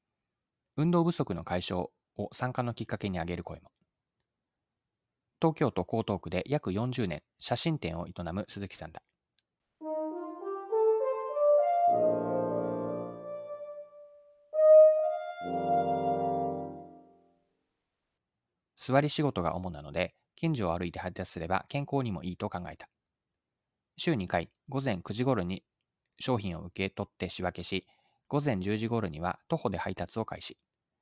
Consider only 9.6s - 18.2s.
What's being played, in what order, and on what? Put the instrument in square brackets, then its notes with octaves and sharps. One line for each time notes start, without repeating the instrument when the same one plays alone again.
[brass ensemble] D#4
F4
G4
A4
C5
D5
F5
A#1 A2 F3 D#5
C5
D5
D#5
F5
F2 D#3 G3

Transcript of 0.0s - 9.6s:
運動不足の解消を参加のきっかけに挙げる声も。東京都江東区で約40年写真展を営む鈴木さんだ。